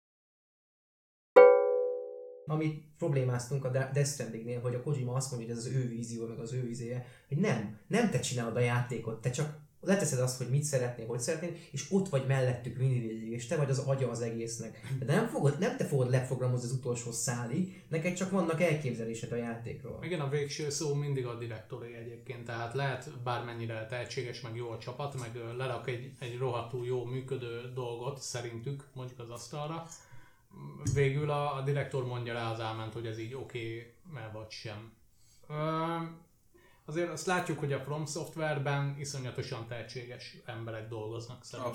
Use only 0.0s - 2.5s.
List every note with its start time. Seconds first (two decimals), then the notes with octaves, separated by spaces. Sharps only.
1.36 F4 G#4 B4 C#5 G5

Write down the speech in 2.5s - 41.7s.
ami problémáztunk a Death Stranding-nél, hogy a Kojima azt mondja, hogy ez az ő vízió, meg az ő vizéje, hogy nem, nem te csinálod a játékot, te csak leteszed azt, hogy mit szeretnél, hogy szeretnél, és ott vagy mellettük mindig, és te vagy az agya az egésznek. De nem, fogod, nem te fogod leprogramozni az utolsó szálig, neked csak vannak elképzelésed a játékról. Igen, a végső szó mindig a direktori egyébként, tehát lehet bármennyire tehetséges, meg jó a csapat, meg lerak egy, egy rohadtul jó működő dolgot szerintük, mondjuk az asztalra, végül a, a direktor mondja rá az álment, hogy ez így oké, okay, vagy sem. Azért azt látjuk, hogy a From Software-ben iszonyatosan tehetséges emberek dolgoznak szerintem.